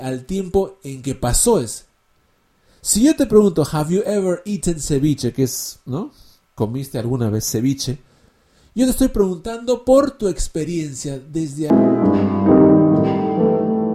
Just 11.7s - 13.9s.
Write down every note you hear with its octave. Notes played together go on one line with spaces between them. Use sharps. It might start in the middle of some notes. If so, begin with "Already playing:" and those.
Already playing: B2 G#3 C4 E4
G2
D#3 G3 C4 D#4
A2
E3 A3